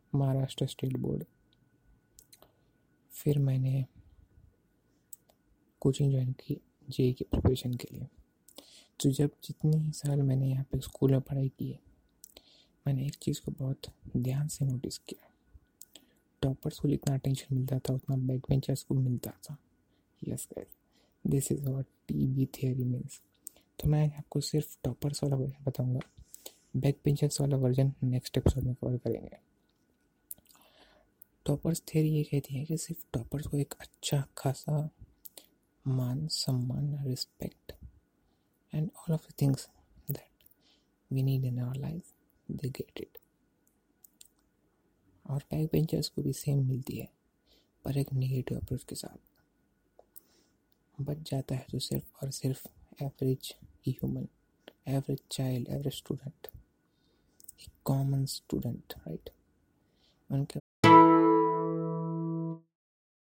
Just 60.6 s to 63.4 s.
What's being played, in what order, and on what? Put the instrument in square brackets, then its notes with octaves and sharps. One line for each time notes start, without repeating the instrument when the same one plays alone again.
[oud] E3 E4 A4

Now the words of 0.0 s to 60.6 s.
महाराष्ट्र स्टेट बोर्ड। फिर मैंने कोचिंग ज्वाइन की जे की प्रिपरेशन के लिए। तो जब जितने ही साल मैंने यहाँ पे स्कूल में पढ़ाई की है मैंने एक चीज़ को बहुत ध्यान से नोटिस किया। टॉपर्स को जितना अटेंशन मिलता था, उतना बैक बेंचर्स को मिलता था। Yes guys this is what T B theory means तो मैं आपको सिर्फ़ टॉपर्स वाला बताऊँगा। बैक पेंचर्स वाला वर्जन नेक्स्ट एपिसोड में कवर करेंगे। टॉपर्स थेरी ये कहती है कि सिर्फ़ टॉपर्स को एक अच्छा खासा मान, सम्मान respect and all of the things that we need in our life they get it और बैक बेंचर्स को भी सेम मिलती है, पर एक नेगेटिव अप्रोच के साथ। बच जाता है तो सिर्फ़ और सिर्फ़ average human average child average student एक कॉमन स्टूडेंट राइट उनके